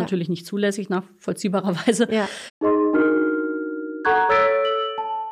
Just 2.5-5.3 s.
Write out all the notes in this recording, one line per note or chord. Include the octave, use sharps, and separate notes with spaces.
D#4 G#4 D#5 C6
D4 D#4 F#4 A#4 F6
A4 F#5 A#5 C#6 F#6 G#6
A4 C#5 E6 A6 B6 D7
F#7
A5